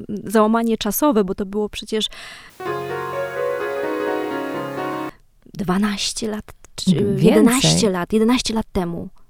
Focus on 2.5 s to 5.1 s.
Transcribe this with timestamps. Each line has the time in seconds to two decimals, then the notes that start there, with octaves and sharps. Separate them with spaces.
2.60 F#4
2.66 F#2 C#3 F3 F4 G#4
2.90 F#4 A#4
3.13 A#4 C#5
3.36 G#4 B4
3.60 F4 G#4
3.77 G#4
3.83 D#4 F#4
4.00 G#4
4.07 D#4 F#4
4.23 F#4
4.31 C#4 F4
4.54 C#2 C#3 F3 C#4 F4
4.77 D#4 F#4
4.93 D#4